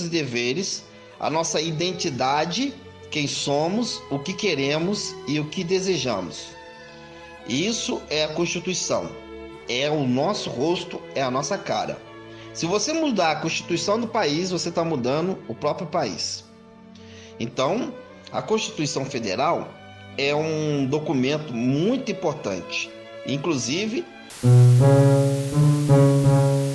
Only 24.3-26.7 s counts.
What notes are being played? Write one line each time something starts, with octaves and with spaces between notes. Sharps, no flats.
B2
C#3
D3
C#3
C#3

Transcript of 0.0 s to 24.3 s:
e deveres, a nossa identidade, quem somos, o que queremos e o que desejamos. Isso é a Constituição. É o nosso rosto, é a nossa cara. Se você mudar a Constituição do país, você está mudando o próprio país. Então, a Constituição Federal é um documento muito importante. Inclusive,